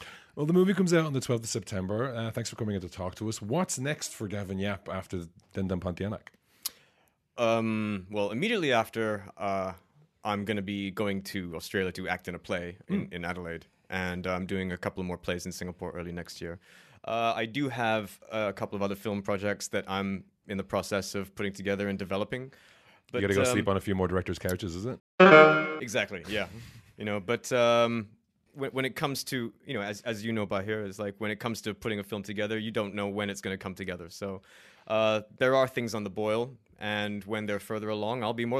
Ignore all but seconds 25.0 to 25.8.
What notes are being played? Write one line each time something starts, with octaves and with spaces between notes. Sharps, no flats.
F#3
G3
D#3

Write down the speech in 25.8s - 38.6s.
Exactly. Yeah. you know, but um, when, when it comes to you know, as as you know Bahir, is like when it comes to putting a film together, you don't know when it's going to come together. So uh, there are things on the boil, and when they're further along, I'll be more